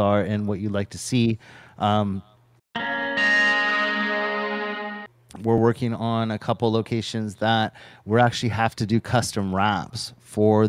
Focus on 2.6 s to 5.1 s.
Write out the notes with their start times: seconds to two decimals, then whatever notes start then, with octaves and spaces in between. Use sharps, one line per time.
2.76 A#3 C#4
3.17 G#3 A#6 F7